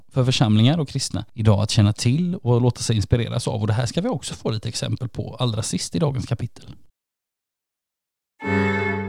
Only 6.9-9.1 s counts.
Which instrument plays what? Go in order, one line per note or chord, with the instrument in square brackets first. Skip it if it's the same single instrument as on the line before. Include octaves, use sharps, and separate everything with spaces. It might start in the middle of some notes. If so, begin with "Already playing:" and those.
[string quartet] G2 C#3 A4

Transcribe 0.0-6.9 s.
för församlingar och kristna idag att känna till och låta sig inspireras av. Och det här ska vi också få lite exempel på allra sist i dagens kapitel.